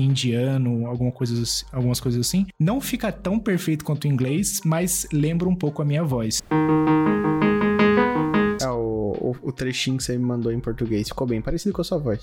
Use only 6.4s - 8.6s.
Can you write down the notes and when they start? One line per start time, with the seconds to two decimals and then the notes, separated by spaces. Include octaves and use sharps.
6.51 D#3
6.69 D#3
6.87 D#3
7.06 G#3
7.24 D#3
7.42 G#3
7.61 G#3
7.79 G#3
7.97 B3
8.15 D#3
8.34 G#3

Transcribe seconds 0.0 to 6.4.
indiano, alguma coisa, algumas coisas assim. Não fica tão perfeito quanto o inglês, mas lembra um pouco a minha voz.